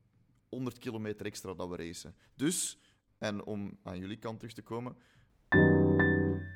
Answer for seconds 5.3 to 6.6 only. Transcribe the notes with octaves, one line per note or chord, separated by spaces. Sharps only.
F#2 D#3 G3 B3 D#4 A6
A6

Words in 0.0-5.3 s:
100 kilometer extra dat we racen. Dus, en om aan jullie kant terug te komen,